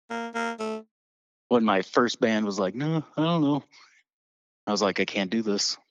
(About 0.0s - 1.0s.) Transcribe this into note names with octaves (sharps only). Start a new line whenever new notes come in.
A#3
A#3
A3